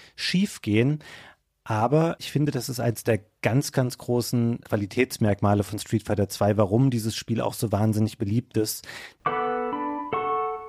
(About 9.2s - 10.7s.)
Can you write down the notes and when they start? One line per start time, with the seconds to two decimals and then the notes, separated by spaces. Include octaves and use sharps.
9.26 B3 A4 B4 F#5 D6
9.72 D4 B5
10.13 A4 F#5 C#6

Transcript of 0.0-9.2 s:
schief gehen. Aber ich finde, das ist eins der ganz, ganz großen Qualitätsmerkmale von Street Fighter 2, warum dieses Spiel auch so wahnsinnig beliebt ist.